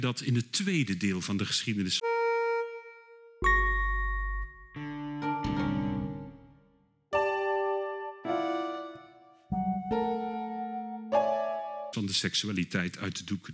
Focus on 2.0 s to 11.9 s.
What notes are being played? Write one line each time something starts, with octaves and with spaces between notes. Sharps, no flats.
A#4
G1 C#6 A#6
D3
D4 A#4
D1 C2 D3
C#4 A#4
G4 D5 A5
E4 F4 D5 F#5
F#3 G3 F#5
A3 A4 A#4
C#5 D5 E5 G#5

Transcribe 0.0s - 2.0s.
dat in het tweede deel van de geschiedenis